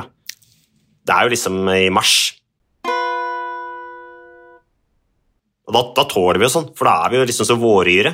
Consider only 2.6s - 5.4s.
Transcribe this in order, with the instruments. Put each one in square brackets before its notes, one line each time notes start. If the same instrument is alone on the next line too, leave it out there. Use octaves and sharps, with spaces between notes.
[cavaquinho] F4 B4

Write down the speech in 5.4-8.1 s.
Og da, da tåler vi jo sånn, for da er vi jo liksom så våryre.